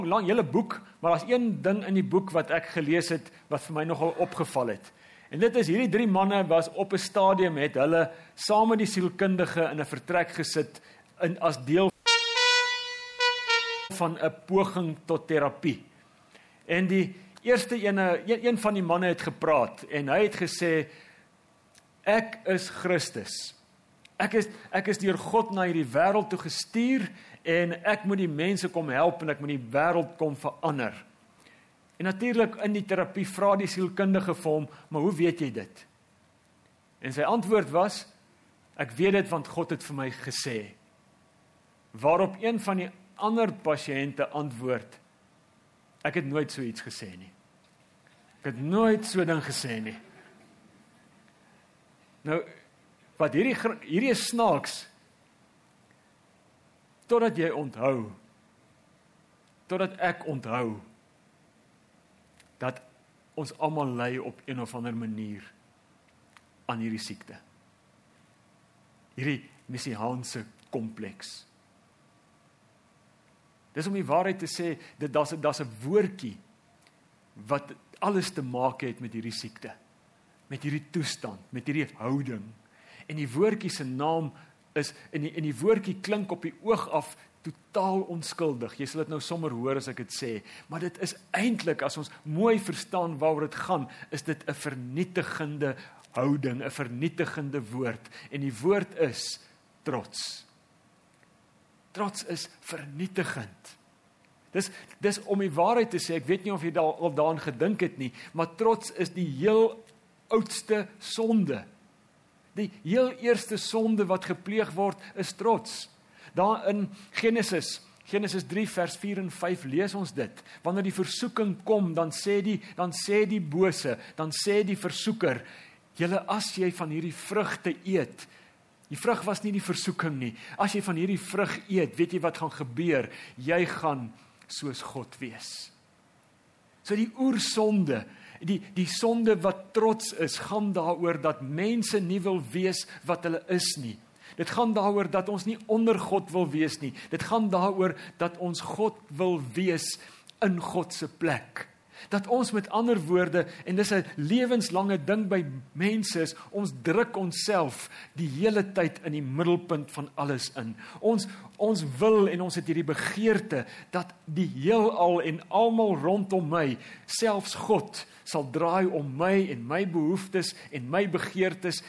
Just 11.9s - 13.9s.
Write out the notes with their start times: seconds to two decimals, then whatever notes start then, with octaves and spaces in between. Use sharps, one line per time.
12.07 A#4
12.35 B4
13.20 B4
13.48 A#4